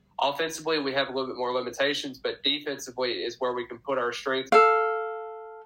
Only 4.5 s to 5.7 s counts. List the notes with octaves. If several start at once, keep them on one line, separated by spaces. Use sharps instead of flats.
A4 F5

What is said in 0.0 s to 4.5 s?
Offensively, we have a little bit more limitations, but defensively is where we can put our strength.